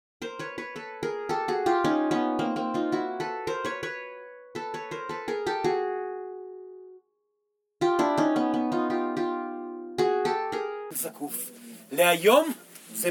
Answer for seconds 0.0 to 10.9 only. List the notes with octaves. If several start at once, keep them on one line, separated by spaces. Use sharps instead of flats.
A#4 C5
B4 C#5
B4 C#5
A4 B4
G#4 A#4
G4 A4
F#4 G#4
F4 G4
C#4 D#4
B3 C#4
A#3 C4
A#3 C4
D#4 F4
E4 F#4
A4 B4
A#4 C5
B4 C#5
B4 C#5
A4 B4
B4 C#5
A#4 C5
A4 B4
G#4 A#4
G4 A4
F#4 G#4
F4 G4
D4 E4
C#4 D#4
B3 C#4
B3
D#4 F4
F4 G4
F4 G4
F#4 G#4
G4 A4
G#4 A#4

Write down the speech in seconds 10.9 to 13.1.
זקוף. להיום זה